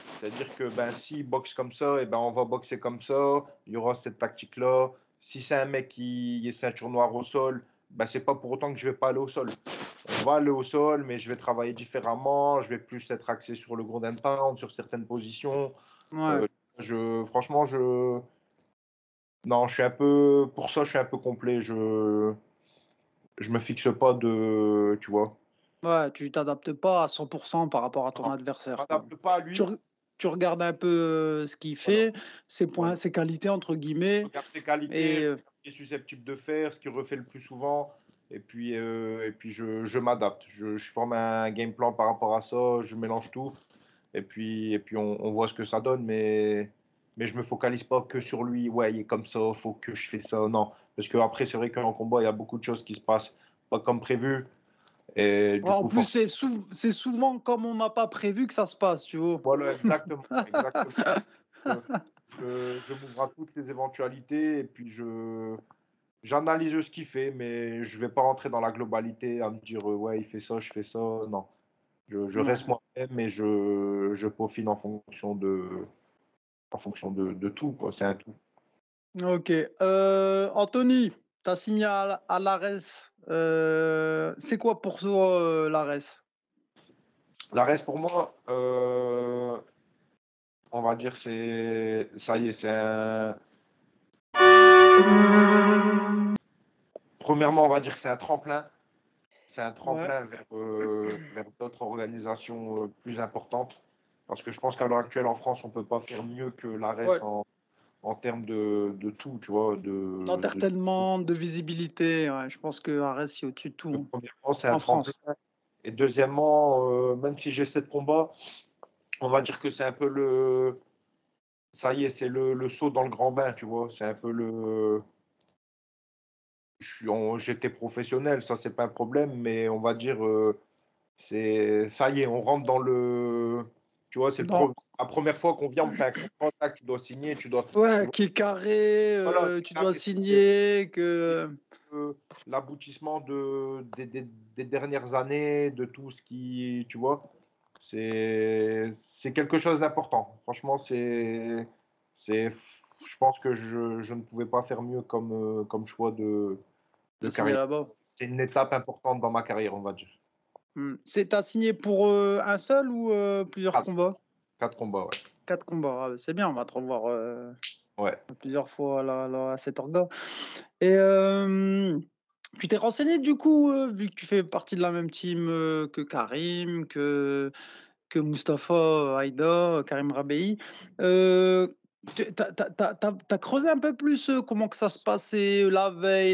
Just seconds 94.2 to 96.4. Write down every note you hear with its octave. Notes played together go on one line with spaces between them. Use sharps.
F#4 D5
G3 G#3